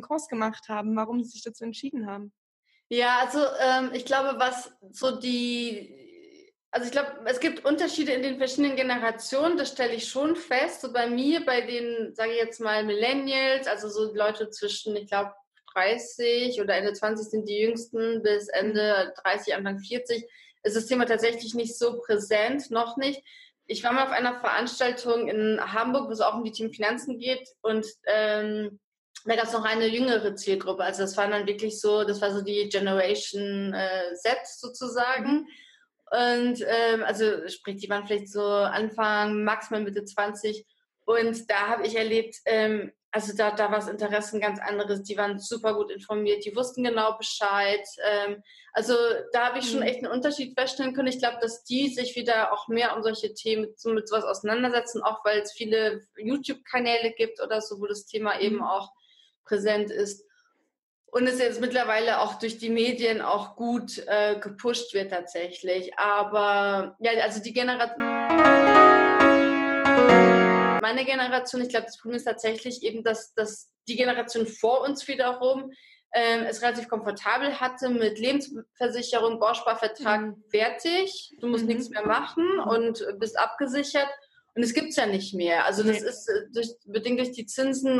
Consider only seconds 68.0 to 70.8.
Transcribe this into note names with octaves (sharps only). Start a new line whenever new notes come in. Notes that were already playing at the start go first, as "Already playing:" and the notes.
Already playing: A#3 C#4
E4
D#4
C#4 E4
G#4
D#4 F#4
C#4 E4
C#4
B3
F#3 A#3